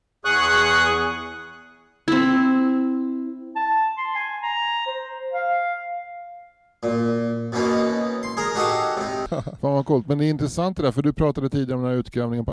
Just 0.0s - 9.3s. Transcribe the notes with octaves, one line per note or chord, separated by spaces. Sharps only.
E2 G#4 C#6 D#6 F#6
C4 E4
A5
C6
G#5
A#5
C5
F5
A#2
B2 E3 A#3 C#4 D#4
C6
G#4 A#4 A#5
D#4 F#4 G4 A4 D#5 F5
C3 D#4